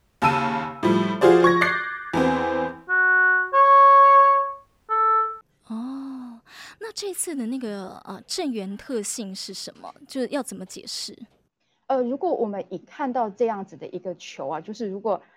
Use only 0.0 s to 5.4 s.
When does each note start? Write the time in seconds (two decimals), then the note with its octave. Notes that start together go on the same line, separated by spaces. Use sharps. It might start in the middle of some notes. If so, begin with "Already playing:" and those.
0.22 D#2 C#3 A5 E6 D#7
0.83 A2 F3 G3
1.21 F3 F4 F#4 G#4 C5 D5
1.43 F3 C#6 G#6 A#6
1.61 D6 F#6 G6 A6 A#6 C7
2.14 E2 B3 C4
2.89 F#4
3.54 C#5
4.90 A4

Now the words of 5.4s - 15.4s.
哦，那这次的那个呃震源特性是什么？就是要怎么解释？呃，如果我们一看到这样子的一个球啊，就是如果